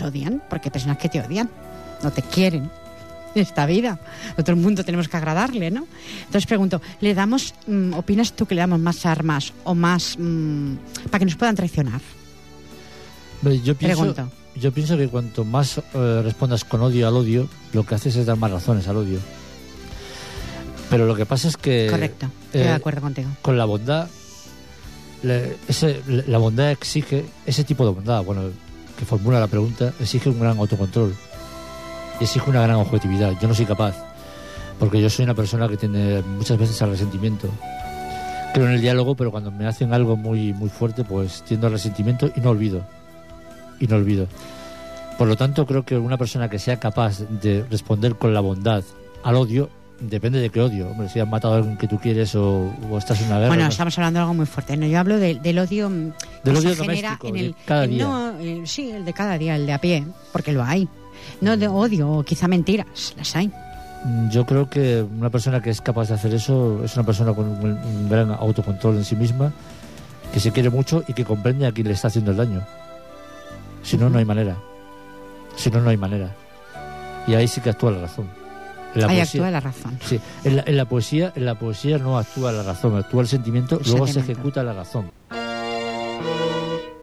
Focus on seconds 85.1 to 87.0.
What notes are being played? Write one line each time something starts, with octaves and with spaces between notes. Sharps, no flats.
A#2 A#3 A#4 F5
E3 D#4 A#4 B4